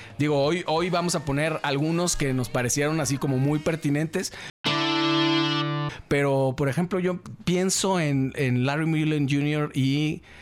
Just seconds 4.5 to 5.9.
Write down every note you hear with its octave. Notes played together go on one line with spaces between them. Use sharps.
D3 D4 E4 D5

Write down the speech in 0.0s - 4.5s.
Digo, hoy, hoy vamos a poner algunos que nos parecieron así como muy pertinentes,